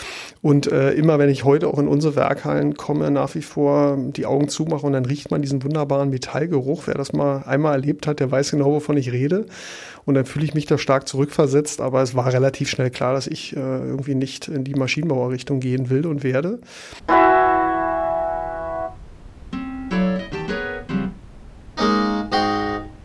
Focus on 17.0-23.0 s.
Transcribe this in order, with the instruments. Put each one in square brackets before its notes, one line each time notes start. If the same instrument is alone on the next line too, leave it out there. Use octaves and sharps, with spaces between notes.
[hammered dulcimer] E3 E4 F#4 E5
[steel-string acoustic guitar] C4 C#4
F#3 E4 A4 C#5 D5 F5
E4 D#5
E2 D#3 G4 G5 A5
B3 G4 G#4 A#4 B4 C#5
C#3 F3 G3 B3 C4
[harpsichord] G#3 A#3 C#4 D#4
G#2 F#4 D#5 G5 C6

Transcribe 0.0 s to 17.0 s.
und äh, immer wenn ich heute auch in unsere Werkhallen komme, nach wie vor die Augen zumache und dann riecht man diesen wunderbaren Metallgeruch. Wer das mal einmal erlebt hat, der weiß genau, wovon ich rede. Und dann fühle ich mich da stark zurückversetzt. Aber es war relativ schnell klar, dass ich äh, irgendwie nicht in die Maschinenbauerrichtung gehen will und werde.